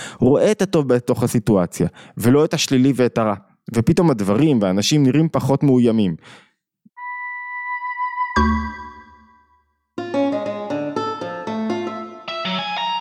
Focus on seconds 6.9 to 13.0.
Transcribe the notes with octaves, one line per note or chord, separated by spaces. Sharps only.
B5
D2 C#6 G6
F4
C#4
G#3
G#3
D3
A4
F3
A3
F4
E5
E5
F#3
G#5
A#5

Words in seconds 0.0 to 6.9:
רואה את הטוב בתוך הסיטואציה, ולא את השלילי ואת הרע. ופתאום הדברים והאנשים נראים פחות מאוימים.